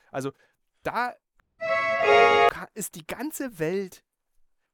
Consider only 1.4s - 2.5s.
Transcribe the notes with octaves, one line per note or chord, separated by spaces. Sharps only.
C#5 E5
G#4 A#4 C#5 F5